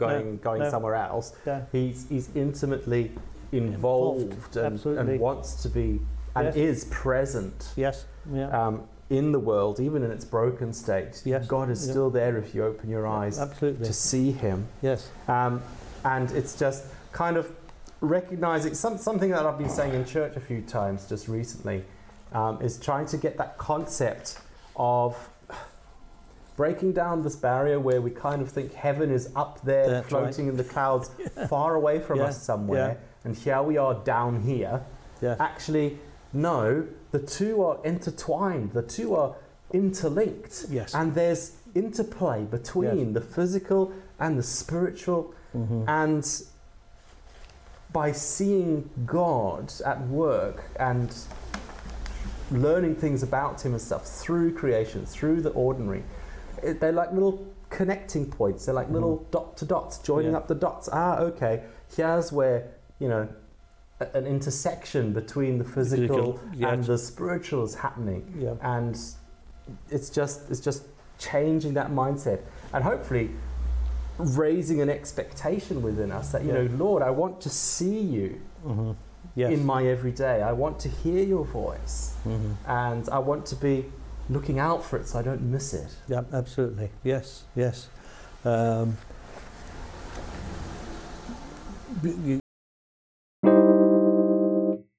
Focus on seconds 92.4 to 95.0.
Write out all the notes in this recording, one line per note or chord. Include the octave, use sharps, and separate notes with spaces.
G3 D#4 E4 G4 C5 D#5